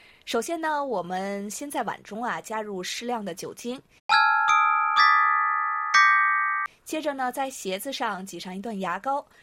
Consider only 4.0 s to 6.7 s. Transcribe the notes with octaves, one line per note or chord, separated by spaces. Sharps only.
G#5 A5 E6 F6 G#6
D#6 E6 D7
D6 D#6 G#6 A6 B6
D6 G6 A#6 B6 C#7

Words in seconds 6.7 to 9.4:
接着呢在鞋子上挤上一段牙膏，